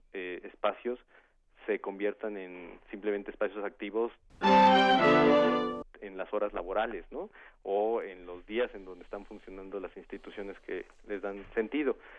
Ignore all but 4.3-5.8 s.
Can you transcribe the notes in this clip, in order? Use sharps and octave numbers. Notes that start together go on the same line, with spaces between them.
G3 C4 A5
G5
D3 F3 B3 D4 E5
D5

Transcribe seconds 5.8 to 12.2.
en las horas laborales, ¿no? O en los días en donde están funcionando las instituciones que les dan sentido.